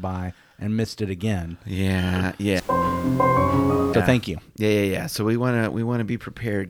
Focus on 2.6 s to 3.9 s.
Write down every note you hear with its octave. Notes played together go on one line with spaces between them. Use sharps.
F2 C5 C6
F2
C3
C3 C5 C6
F#2 C#5 C#6
C#3
C#3 D#5 D#6